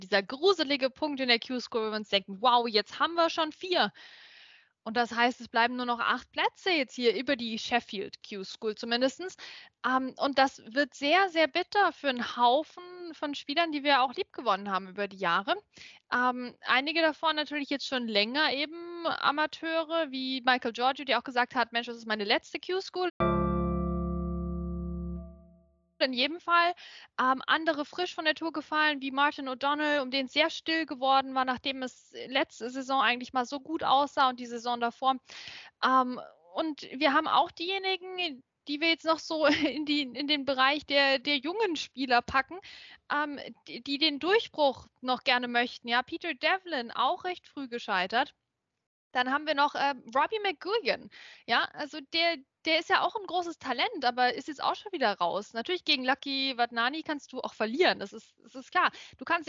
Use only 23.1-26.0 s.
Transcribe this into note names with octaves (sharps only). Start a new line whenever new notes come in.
C#2 F3 E5 D6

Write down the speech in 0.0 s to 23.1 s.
dieser gruselige Punkt in der Q-Score, wo wir uns denken, wow, jetzt haben wir schon vier. Und das heißt, es bleiben nur noch acht Plätze jetzt hier über die Sheffield Q-School zumindest. Ähm, und das wird sehr, sehr bitter für einen Haufen von Spielern, die wir auch lieb gewonnen haben über die Jahre. Ähm, einige davon natürlich jetzt schon länger eben Amateure, wie Michael Giorgio, der auch gesagt hat, Mensch, das ist meine letzte Q-School